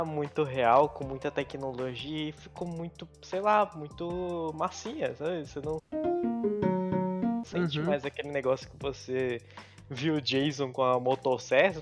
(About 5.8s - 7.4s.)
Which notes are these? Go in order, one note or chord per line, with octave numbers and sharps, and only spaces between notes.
D#4
F4
A#3
G#3
F#3
F#3
A#3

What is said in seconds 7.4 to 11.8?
sente Uhum. mais aquele negócio que você viu o Jason com a motosserra,